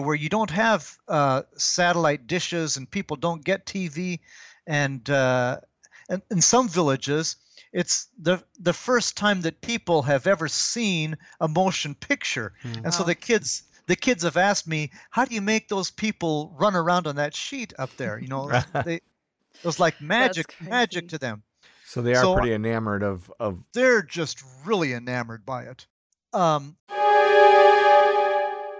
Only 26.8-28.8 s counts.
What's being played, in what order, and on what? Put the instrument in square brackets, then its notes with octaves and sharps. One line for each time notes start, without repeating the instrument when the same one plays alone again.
[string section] G4 G#4 D5 G#5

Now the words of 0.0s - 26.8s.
where you don't have uh, satellite dishes and people don't get TV, and uh, and in some villages it's the the first time that people have ever seen a motion picture. And so the kids the kids have asked me how do you make those people run around on that sheet up there? You know they it was like magic magic to them. So they are So- pretty enamored of of they're just really enamored by it. Um,